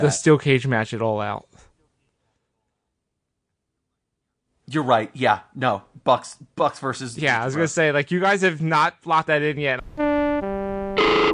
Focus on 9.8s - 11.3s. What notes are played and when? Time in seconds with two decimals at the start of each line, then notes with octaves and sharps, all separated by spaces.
9.99 D4
10.42 G3
10.98 E4 G#4 A4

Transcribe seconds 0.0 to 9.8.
The steel cage match at All Out. You're right. Yeah. No. Bucks. Bucks versus. Yeah, I was going to say, like, you guys have not locked that in yet.